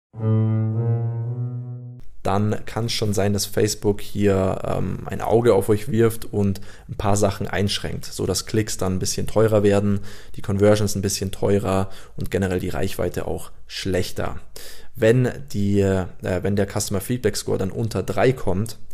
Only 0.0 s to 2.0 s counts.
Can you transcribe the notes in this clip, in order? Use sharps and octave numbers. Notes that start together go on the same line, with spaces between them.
A2
A#2
B2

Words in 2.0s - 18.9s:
dann kann es schon sein, dass Facebook hier ähm, ein Auge auf euch wirft und ein paar Sachen einschränkt, so dass Klicks dann ein bisschen teurer werden, die Conversions ein bisschen teurer und generell die Reichweite auch schlechter. Wenn die, äh, wenn der Customer Feedback Score dann unter drei kommt,